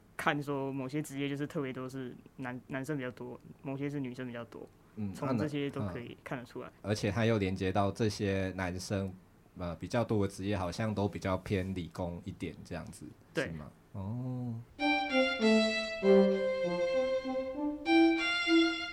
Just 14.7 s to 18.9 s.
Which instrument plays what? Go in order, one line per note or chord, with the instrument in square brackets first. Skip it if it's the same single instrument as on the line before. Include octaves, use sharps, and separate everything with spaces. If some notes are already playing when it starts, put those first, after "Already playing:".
[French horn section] D4 [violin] G5
[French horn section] C4 [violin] F5
[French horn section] A3 [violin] E5
[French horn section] G3 [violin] C5
[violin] C5
[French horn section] F3
C4
C4
D4
[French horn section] E4 [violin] G5
[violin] F5
[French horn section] E4